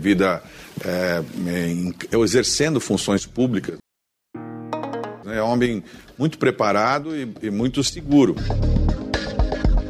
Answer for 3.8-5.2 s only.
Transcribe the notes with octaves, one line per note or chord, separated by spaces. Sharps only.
A#2 D#3
D#4
C#4
A#3
G#3